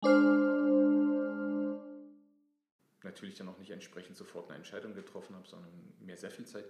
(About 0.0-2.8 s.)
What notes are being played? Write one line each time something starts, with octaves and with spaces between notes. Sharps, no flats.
G#3 D4 C5 F6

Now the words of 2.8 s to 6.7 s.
natürlich dann auch nicht entsprechend sofort eine Entscheidung getroffen habe, sondern mir sehr viel Zeit